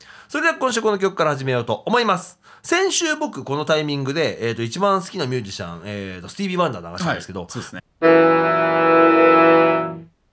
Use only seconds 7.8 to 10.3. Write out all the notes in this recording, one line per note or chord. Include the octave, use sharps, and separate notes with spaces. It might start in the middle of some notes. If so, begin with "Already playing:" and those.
F#2 A#2 E3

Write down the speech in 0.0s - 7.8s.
それでは今週この曲から始めようと思います。先週僕このタイミングで、えー、と一番好きなミュージシャン、えー、とスティービー・ワンダー流したんですけど、はいね。